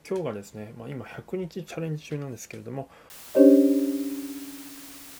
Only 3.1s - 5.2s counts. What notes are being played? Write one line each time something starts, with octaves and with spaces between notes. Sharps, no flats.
C#4 D4 G4 C5 C#5 D#5